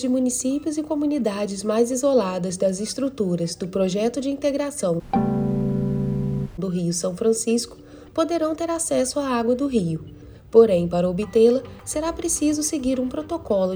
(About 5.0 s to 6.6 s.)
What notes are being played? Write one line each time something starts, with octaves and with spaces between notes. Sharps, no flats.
C#2 G3 A3 B3 G5